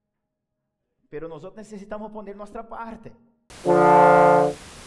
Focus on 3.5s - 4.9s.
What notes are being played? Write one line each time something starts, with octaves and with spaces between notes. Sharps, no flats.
D3 F3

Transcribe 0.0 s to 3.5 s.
Pero nós necessitamos poner nossa parte,